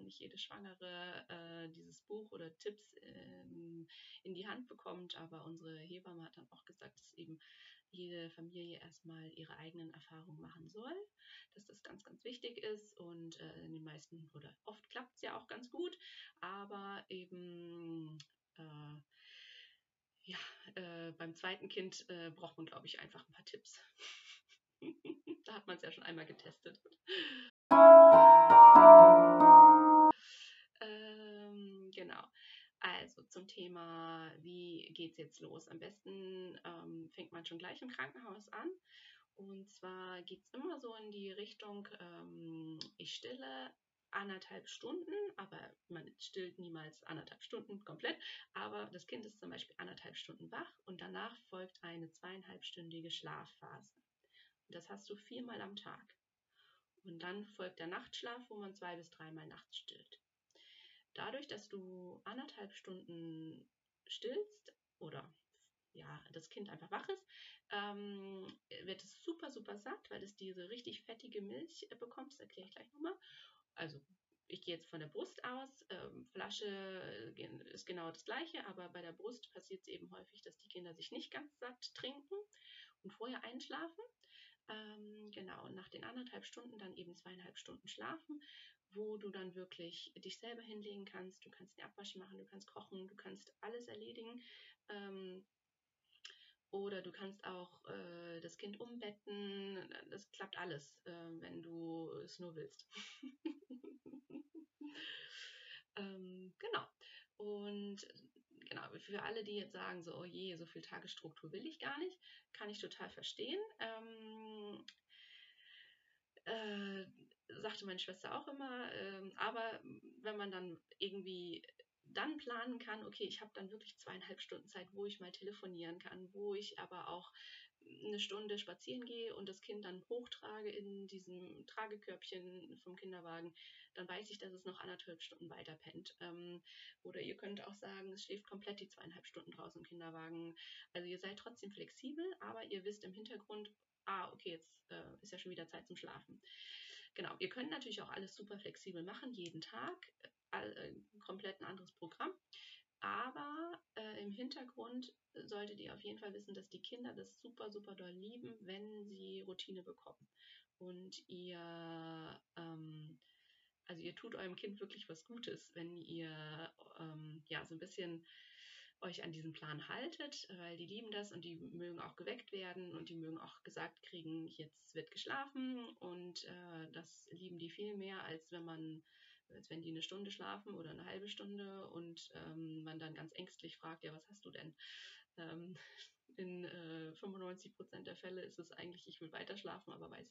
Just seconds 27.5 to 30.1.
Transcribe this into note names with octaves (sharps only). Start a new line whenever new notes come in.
C#4 E4 C#5 G#5
A#4 G5 A#5 C6
A#4 D5 G5
F#3 D4 E4
F3
D#4